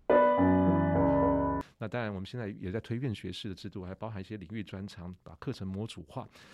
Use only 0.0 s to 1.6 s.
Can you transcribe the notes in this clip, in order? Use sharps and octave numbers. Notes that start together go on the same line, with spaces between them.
B3 B4 D5
F#2
E3
C#2
C#2